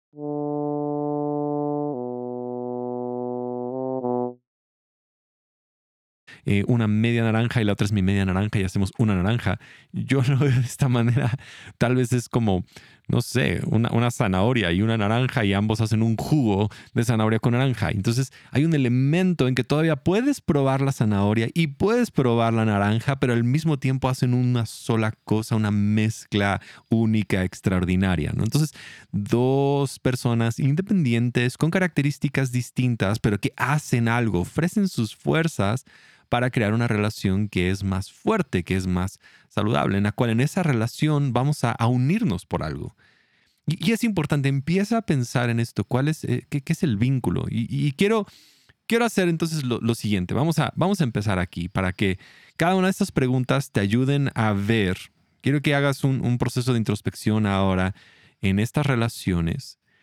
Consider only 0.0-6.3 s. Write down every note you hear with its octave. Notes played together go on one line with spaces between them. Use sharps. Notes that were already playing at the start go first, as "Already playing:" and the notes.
D3
B2
C3
B2